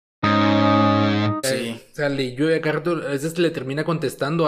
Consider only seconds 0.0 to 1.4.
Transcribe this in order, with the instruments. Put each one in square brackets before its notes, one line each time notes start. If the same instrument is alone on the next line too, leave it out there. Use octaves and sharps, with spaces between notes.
[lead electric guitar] G#2 [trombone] C#4 [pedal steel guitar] D#4